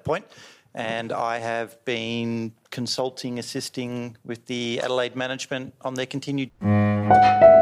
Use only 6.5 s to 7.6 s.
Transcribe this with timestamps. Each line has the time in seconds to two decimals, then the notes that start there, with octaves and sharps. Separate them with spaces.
6.63 G#2
7.10 F#5
7.42 E5